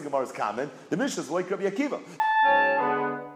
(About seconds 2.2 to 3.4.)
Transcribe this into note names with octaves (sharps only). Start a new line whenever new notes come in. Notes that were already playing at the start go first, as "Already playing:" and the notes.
Already playing: A5
G#2 F#3 C#4
D3 G#3 B3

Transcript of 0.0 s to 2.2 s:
Gemara's comment? The Mishnah is like Rabbi Akiva.